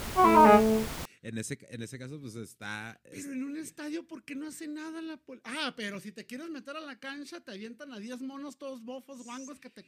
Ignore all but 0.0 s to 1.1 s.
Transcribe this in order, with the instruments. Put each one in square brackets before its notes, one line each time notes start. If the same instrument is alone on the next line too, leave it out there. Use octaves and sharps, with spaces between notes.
[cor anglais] F#4
[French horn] A3 [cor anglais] E4
[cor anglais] D#4
G#3